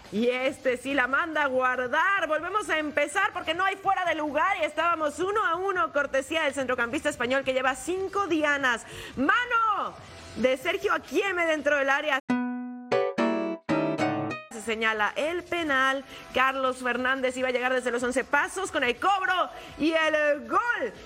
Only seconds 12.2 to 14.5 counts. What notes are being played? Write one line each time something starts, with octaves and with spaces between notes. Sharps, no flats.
B3
G4 A4 B4 C#5 F#5
G3 A#3 E4 F#4 G#4 D5
D#3 G3 A3 C#4 D#4 E4
C#2 A2 D3 D#4 F5 F#5
D#5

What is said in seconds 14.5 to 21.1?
Se señala el penal. Carlos Fernández iba a llegar desde los 11 pasos con el cobro y el gol.